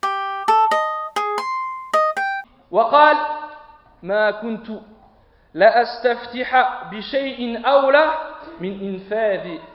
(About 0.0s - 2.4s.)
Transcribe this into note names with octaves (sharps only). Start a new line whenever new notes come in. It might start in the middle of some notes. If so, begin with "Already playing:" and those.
G4
A4
D#5
G#4
C6
D#5
G5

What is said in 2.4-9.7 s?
وقال ما كنت لأستفتح بشيء أولى من إنفاذ